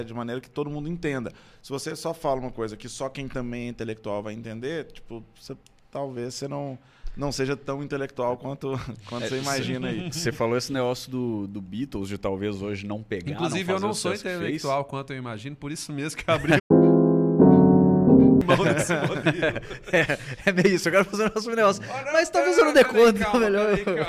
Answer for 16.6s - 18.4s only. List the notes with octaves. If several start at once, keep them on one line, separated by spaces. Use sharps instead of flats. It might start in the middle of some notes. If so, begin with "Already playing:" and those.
E3 G#3 C4 F4
G#1 F#2 D3 F#3
F#1 F2 C3 D#3 G3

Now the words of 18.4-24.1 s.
mão desse modelo. É, é meio isso, eu quero fazer um negócio. Oh, Mas talvez eu não dê conta. Calma, melhor.